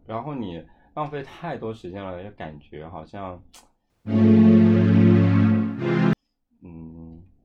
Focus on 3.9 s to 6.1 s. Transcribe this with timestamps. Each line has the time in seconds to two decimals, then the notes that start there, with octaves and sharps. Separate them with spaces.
4.04 G#2 F3 A3 C#4
5.76 C3 E3 G#3 C4 F4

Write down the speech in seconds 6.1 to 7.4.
嗯，